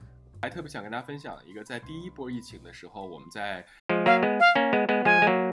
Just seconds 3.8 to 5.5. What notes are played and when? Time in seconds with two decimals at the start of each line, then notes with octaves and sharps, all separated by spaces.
3.89 F3 G#3
4.06 F#3 A#3 F5
4.23 G#3 B3
4.40 F5
4.55 A#3 C#4
4.73 G#3 B3
4.89 G#3 B3
5.05 F3 G#3 G#5
5.22 G#3
5.27 F#3 A#3